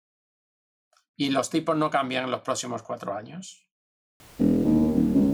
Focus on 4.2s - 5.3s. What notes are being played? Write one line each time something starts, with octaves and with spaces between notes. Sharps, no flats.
E1
D#2
D#1
C#2